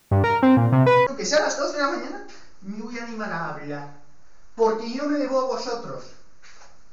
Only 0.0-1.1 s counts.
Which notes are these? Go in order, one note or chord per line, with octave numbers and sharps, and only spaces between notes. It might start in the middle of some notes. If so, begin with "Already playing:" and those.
G2
A#4
C4
A#2
C3
B4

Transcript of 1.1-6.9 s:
aunque sea a las 2 de la mañana, me voy a animar a hablar. Porque yo me debo a vosotros.